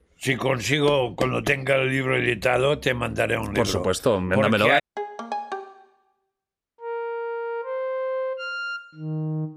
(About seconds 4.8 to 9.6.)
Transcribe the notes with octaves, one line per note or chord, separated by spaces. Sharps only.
G#4
A#3
G#5
G4
A#4
C5
F6
D#3